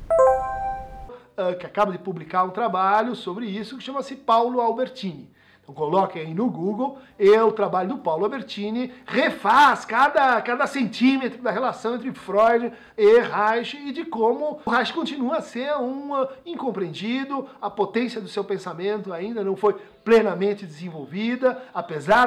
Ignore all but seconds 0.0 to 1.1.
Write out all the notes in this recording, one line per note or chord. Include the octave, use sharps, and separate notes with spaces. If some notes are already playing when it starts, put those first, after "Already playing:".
E5
C5
G5